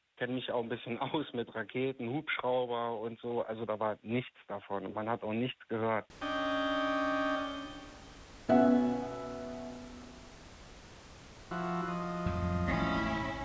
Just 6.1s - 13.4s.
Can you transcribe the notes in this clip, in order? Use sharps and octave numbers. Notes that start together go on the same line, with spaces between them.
C#4 D4 D#5 G5
B2 B3 C#4 E5 F#5
F3 E4 F#4
F3 D#5
F2 A2 F#3
E1 A1 C#4 E4